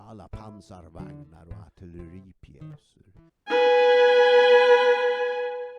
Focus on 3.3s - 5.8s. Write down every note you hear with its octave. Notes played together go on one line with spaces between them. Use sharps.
B4 G#5